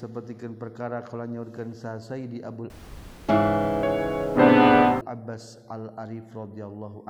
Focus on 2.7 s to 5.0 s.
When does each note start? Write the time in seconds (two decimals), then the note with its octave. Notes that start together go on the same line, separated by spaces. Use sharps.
3.28 G#2 C#3 E3
3.83 C#5
4.37 A1 C3 B3 D4 C5